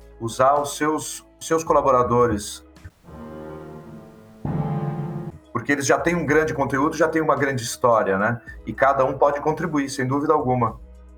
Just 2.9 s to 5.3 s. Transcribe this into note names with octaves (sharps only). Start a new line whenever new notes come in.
D#2 F3
A2
F#1 A2 D3 E3 F3 G#3